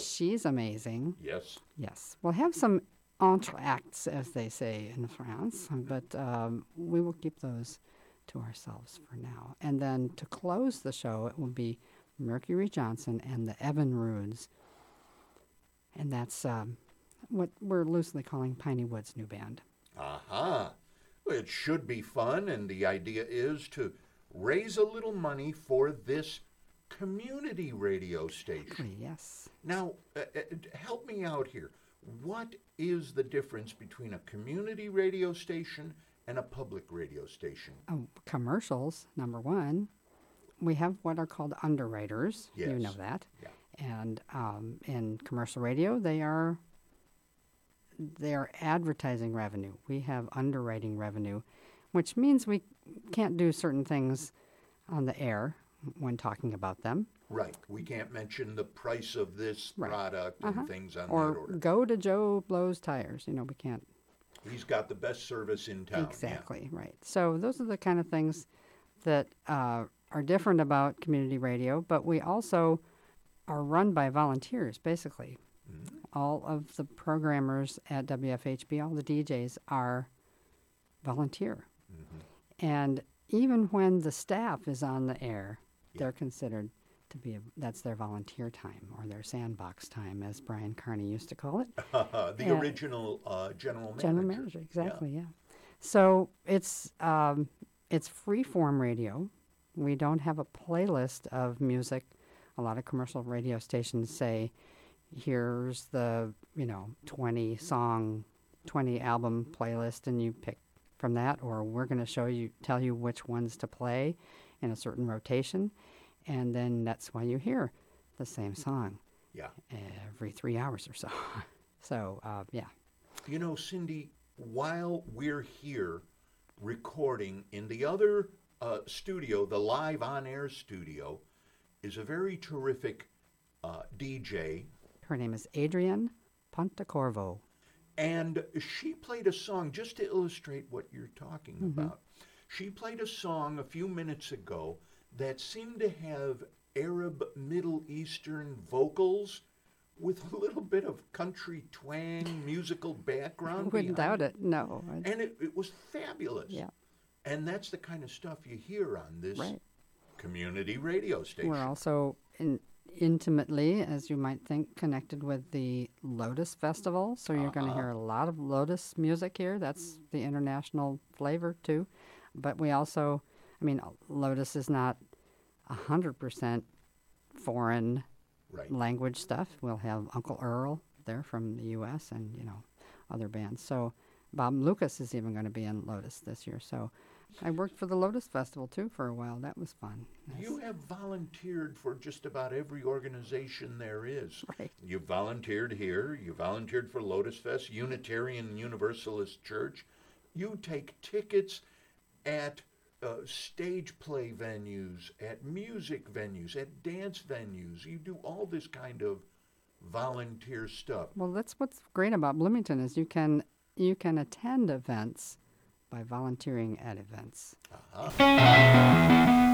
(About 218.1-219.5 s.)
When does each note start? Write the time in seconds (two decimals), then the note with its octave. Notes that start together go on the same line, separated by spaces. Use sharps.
218.20 C#4 C#5
218.38 B2 E5
218.46 F#5
218.53 B2 E5
218.74 B3
218.92 E3
219.10 B3
219.27 B3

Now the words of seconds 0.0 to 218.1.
She's amazing. Yes. Yes. We'll have some entr'actes, as they say in France, but um, we will keep those to ourselves for now. And then to close the show, it will be Mercury Johnson and the Evan Roods. And that's um, what we're loosely calling Piney Wood's new band. Aha. Well, it should be fun, and the idea is to raise a little money for this community radio station. Yes. Now, uh, uh, help me out here. What is the difference between a community radio station and a public radio station? Oh, commercials, number one. We have what are called underwriters. You know that. Yeah. And um, in commercial radio, they are they are advertising revenue. We have underwriting revenue. which means we can't do certain things on the air when talking about them. Right. We can't mention the price of this Right. product Uh-huh. and things on or that order. go to Joe Blows Tires. You know, we can't He's got the best service in town. yeah. Exactly, right. So those are the kind of things that uh, are different about community radio, but we also are run by volunteers, basically. Mm-hmm. All of the programmers at WFHB, all the DJs are volunteer. Mm-hmm. And even when the staff is on the air, Yeah. they're considered to be, a, that's their volunteer time or their sandbox time, as Brian Carney used to call it. the Yeah. original uh, general manager. General manager, exactly, yeah. So it's um, it's free form radio. We don't have a playlist of music. A lot of commercial radio stations say, "Here's the you know twenty song, twenty album playlist, and you pick from that." Or we're going to show you, tell you which ones to play in a certain rotation, and then that's why you hear the same song Yeah. every three hours or so. so uh, yeah. You know, Cindy, while we're here recording in the other uh, studio, the live on air studio, is a very terrific uh, DJ. Her name is Adrienne Pontecorvo. And she played a song just to illustrate what you're talking about. She played a song a few minutes ago that seemed to have Arab Middle Eastern vocals with a little bit of country twang musical background. Wouldn't doubt it. No. And it, it was fabulous. Yeah. And that's the kind of stuff you hear on this Right. community radio station. We're also in, intimately, as you might think, connected with the Lotus Festival. So you're going to uh-huh. hear a lot of Lotus music here. That's the international flavor, too. But we also, I mean, Lotus is not 100% foreign right. language stuff. We'll have Uncle Earl there from the U.S. and you know other bands. So Bob Lucas is even going to be in Lotus this year. So I worked for the Lotus Festival too for a while. That was fun. You have volunteered for just about every organization there is. Right. You volunteered here. You volunteered for Lotus Fest, Unitarian Universalist Church. You take tickets at uh, stage play venues, at music venues, at dance venues. You do all this kind of volunteer stuff. Well, that's what's great about Bloomington is you can you can attend events by volunteering at events, Uh-huh.